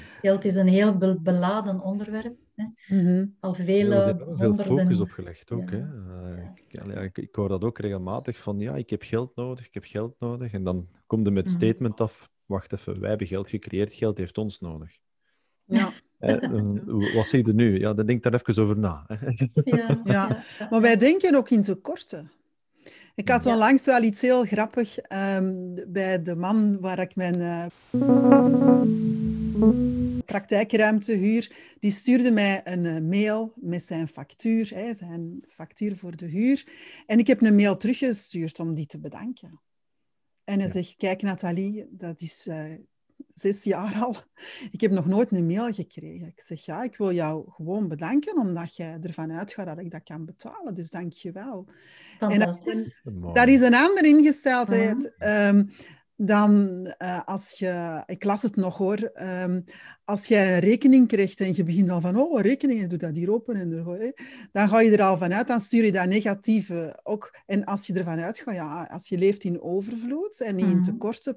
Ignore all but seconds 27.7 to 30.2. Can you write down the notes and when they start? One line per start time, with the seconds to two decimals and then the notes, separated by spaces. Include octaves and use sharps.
27.94 B2 B3
28.01 C#4
28.09 B3
28.16 B2 C#4
28.24 B3
28.32 C#4
28.38 E3 B3
28.46 C#4
28.53 B3
28.60 E3 C#4
28.68 B3
28.82 E3 A3
29.04 C#3
29.26 C#2
29.48 C#2
29.55 G#3
29.62 A3
29.69 C#3 B3
29.91 F#2